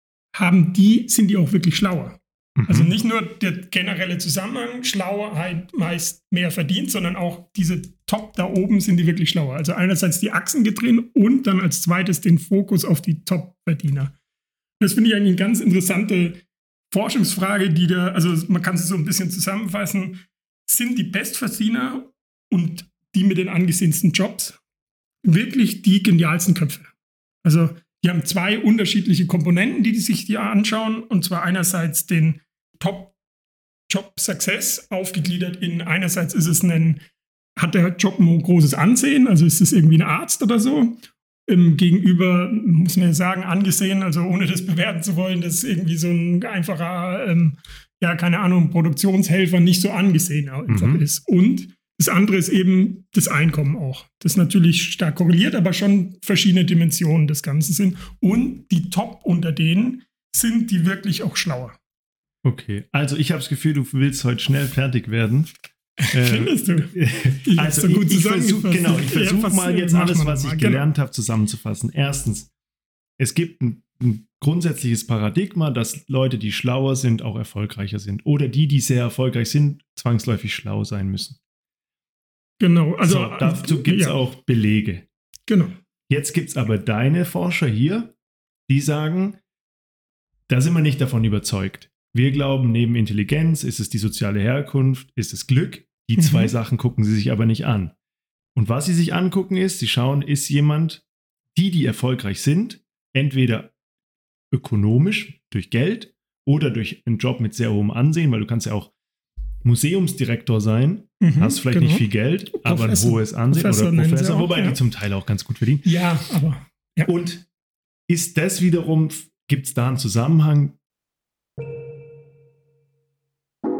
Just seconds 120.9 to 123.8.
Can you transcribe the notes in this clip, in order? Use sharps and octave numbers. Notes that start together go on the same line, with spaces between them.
C#3 A#4 D7 E7
A#3 C#4 D#4 F#4 G#4 B4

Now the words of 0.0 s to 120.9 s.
haben die, sind die auch wirklich schlauer. Mhm. Also nicht nur der generelle Zusammenhang, Schlauheit meist mehr verdient, sondern auch diese Top da oben sind die wirklich schlauer. Also einerseits die Achsen gedreht und dann als zweites den Fokus auf die Top-Verdiener. Das finde ich eigentlich eine ganz interessante Forschungsfrage, die da, also man kann es so ein bisschen zusammenfassen, sind die Bestverdiener und die mit den angesehensten Jobs wirklich die genialsten Köpfe? Also die haben zwei unterschiedliche Komponenten, die die sich die anschauen. Und zwar einerseits den Top Job Success aufgegliedert in einerseits ist es ein, hat der Job ein großes Ansehen, also ist es irgendwie ein Arzt oder so. Im Gegenüber, muss man ja sagen, angesehen, also ohne das bewerten zu wollen, dass irgendwie so ein einfacher, ähm, ja, keine Ahnung, Produktionshelfer nicht so angesehen einfach Mhm. ist. Und das andere ist eben das Einkommen auch. Das ist natürlich stark korreliert, aber schon verschiedene Dimensionen des Ganzen sind. Und die Top unter denen sind die wirklich auch schlauer. Okay, also ich habe das Gefühl, du willst heute schnell fertig werden. Äh, Findest du? Ich also so gut ich, ich versuch, zusammengefasst. genau, ich Ja, versuche mal jetzt alles, was ich Genau. gelernt habe, zusammenzufassen. Erstens, es gibt ein, ein grundsätzliches Paradigma, dass Leute, die schlauer sind, auch erfolgreicher sind. Oder die, die sehr erfolgreich sind, zwangsläufig schlau sein müssen. Genau, also so, dazu gibt es ja, auch Belege. Genau. Jetzt gibt es aber deine Forscher hier, die sagen, da sind wir nicht davon überzeugt. Wir glauben, neben Intelligenz ist es die soziale Herkunft, ist es Glück. Die Mhm. zwei Sachen gucken sie sich aber nicht an. Und was sie sich angucken ist, sie schauen, ist jemand, die, die erfolgreich sind, entweder ökonomisch durch Geld oder durch einen Job mit sehr hohem Ansehen, weil du kannst ja auch Museumsdirektor sein, Mhm, hast vielleicht genau. nicht viel Geld, aber ein Professor. hohes Ansehen Professor oder Professor, auch, wobei ja. die zum Teil auch ganz gut verdienen. Ja, aber Und ist das wiederum, gibt es da einen Zusammenhang